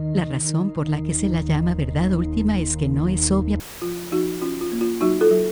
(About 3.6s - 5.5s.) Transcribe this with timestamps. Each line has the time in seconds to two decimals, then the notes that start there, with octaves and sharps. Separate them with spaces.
3.82 F3 F4
4.11 F3 D#4 F#4
4.41 C#4 F4
4.61 F4
4.72 A#3
4.81 F4
5.01 F#3 D#4 F#4
5.21 F4 A4
5.31 F#3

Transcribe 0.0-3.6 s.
La razón por la que se la llama verdad última es que no es obvia